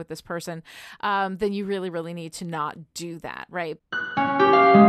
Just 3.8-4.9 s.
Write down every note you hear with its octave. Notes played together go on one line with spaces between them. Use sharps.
F#6
C#4
G4
F5
G#3